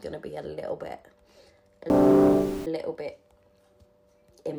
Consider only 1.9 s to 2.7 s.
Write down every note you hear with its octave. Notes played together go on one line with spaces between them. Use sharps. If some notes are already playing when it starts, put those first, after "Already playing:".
Already playing: D2 C3 G3 D4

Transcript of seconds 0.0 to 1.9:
gonna be a little bit, a